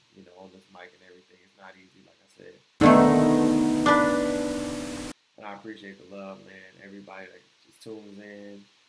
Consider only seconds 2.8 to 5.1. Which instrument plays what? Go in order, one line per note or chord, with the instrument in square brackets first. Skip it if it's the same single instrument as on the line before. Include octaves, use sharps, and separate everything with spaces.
[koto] D3 D#3 A3 [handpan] B3 D#4
[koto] D4 B4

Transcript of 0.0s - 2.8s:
you know on this mic and everything. It's not easy, like I said.